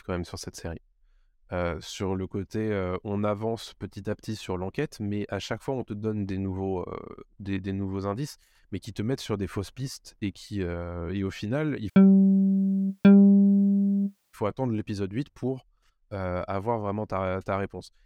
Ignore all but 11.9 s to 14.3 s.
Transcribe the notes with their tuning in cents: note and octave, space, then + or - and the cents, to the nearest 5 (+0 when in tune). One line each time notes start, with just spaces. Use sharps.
G3 -20
G3 +25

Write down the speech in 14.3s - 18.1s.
faut attendre l'épisode 8 pour euh, avoir vraiment ta, ta réponse.